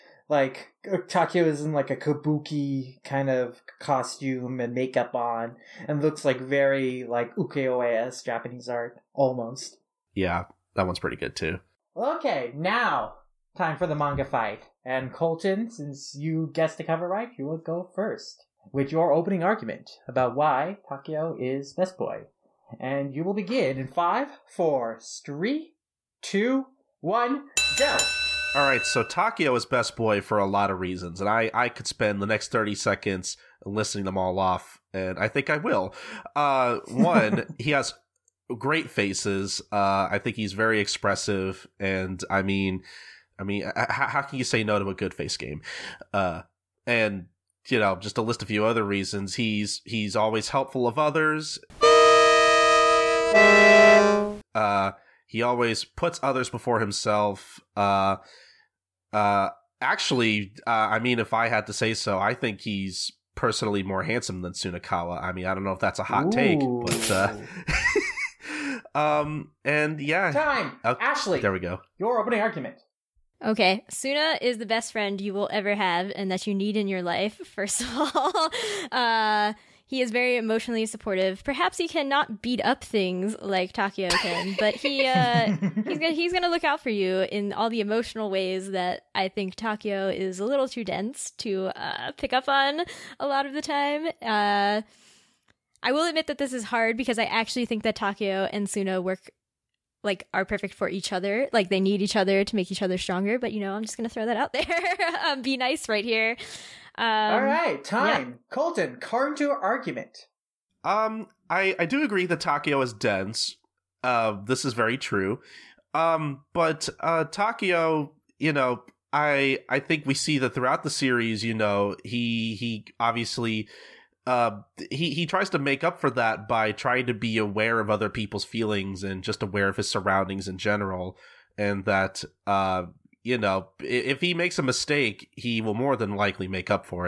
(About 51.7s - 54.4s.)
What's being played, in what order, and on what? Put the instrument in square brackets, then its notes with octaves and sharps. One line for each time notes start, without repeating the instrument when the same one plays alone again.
[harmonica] E4 D#5 [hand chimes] A#4
[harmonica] G3 [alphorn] G#3 [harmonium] E5